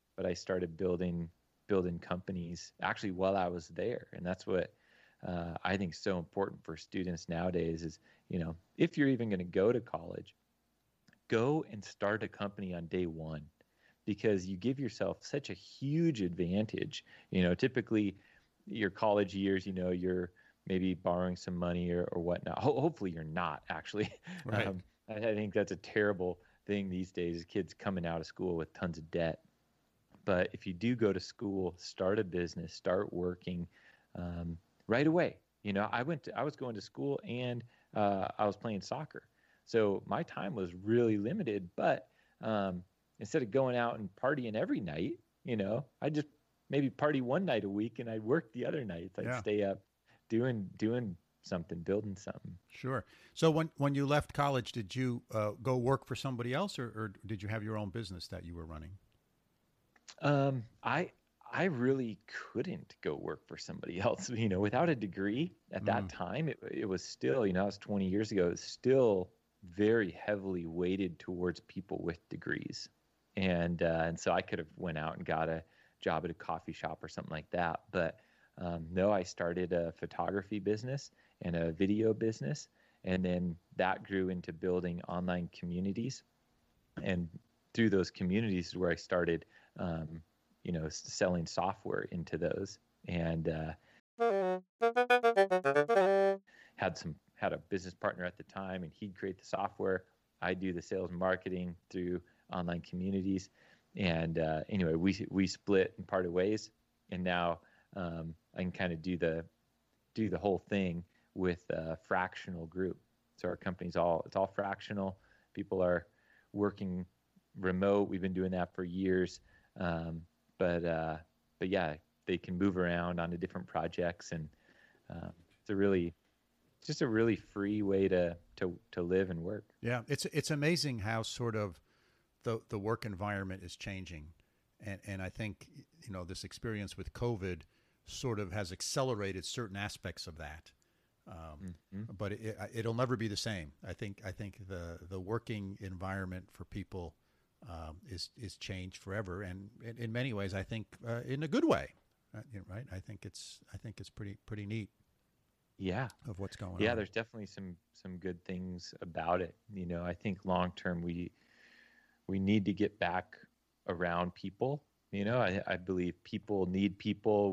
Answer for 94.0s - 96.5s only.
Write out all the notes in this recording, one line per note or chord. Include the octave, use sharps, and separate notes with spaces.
A#3
G3
F#3
A#3
B3
B3
A#3
G3
F#3
C#3
D3
A#3
G3
F#3
G3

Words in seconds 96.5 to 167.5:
had some had a business partner at the time and he'd create the software. I do the sales and marketing through online communities. And uh, anyway, we we split and parted ways, and now um, I can kind of do the do the whole thing with a fractional group. So our company's all it's all fractional. People are working remote. We've been doing that for years, um, but uh, but yeah, they can move around onto different projects, and uh, it's a really just a really free way to to to live and work. Yeah, it's it's amazing how sort of the the work environment is changing, and and I think you know this experience with COVID sort of has accelerated certain aspects of that. Um, mm-hmm. But it, will never be the same. I think I think the the working environment for people um, is is changed forever, and in, in many ways, I think uh, in a good way. Uh, right? I think it's I think it's pretty pretty neat. Yeah, of what's going yeah, on. Yeah, there's definitely some some good things about it. You know, I think long term we we need to get back around people. You know, I, I believe people need people.